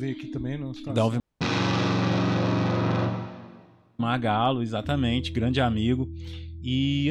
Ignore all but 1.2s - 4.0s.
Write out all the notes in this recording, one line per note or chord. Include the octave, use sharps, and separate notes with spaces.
F#2 A#2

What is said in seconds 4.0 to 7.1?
Magalo, exatamente, grande amigo. E